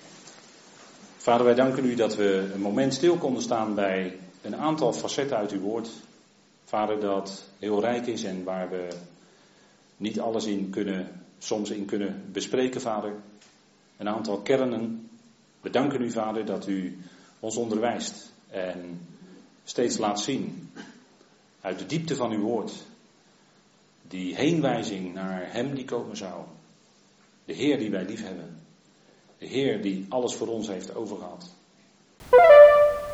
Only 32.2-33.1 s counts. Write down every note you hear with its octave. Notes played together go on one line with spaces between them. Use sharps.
B4
F5
E5
D5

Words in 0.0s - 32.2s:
Vader, wij danken u dat we een moment stil konden staan bij een aantal facetten uit uw woord. Vader, dat heel rijk is en waar we niet alles in kunnen, soms in kunnen bespreken, Vader. Een aantal kernen. We danken u, Vader, dat u ons onderwijst en steeds laat zien uit de diepte van uw woord die heenwijzing naar Hem die komen zou. De Heer die wij lief hebben. De Heer die alles voor ons heeft overgehad.